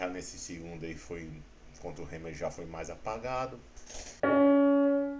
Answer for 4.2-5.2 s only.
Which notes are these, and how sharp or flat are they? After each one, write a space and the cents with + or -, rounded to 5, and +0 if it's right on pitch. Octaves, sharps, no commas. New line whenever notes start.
C#4 +25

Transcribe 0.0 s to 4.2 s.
já nesse segundo ele foi contra o Remo já foi mais apagado.